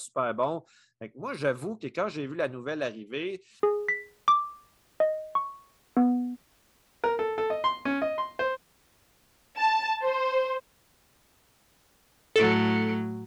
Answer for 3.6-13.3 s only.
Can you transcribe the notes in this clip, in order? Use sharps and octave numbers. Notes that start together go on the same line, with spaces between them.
G#4
B6
D6
D#5
C#6
B3
A#4
A4
A4
D#5
C6
C#4
D#5
C6
C5
A5
C5
A2 F#3 A4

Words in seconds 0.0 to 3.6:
super bon. moi, j'avoue que quand j'ai vu la nouvelle arriver,